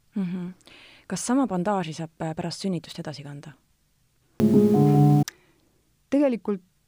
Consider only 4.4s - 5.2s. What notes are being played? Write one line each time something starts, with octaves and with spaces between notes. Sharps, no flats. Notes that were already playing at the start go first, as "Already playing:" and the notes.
Already playing: A2 F3 G#3
G#3
D3
D3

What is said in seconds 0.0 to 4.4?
mm. -hmm. kas sama bandaaži saab äh, pärast sünnitust edasi kanda?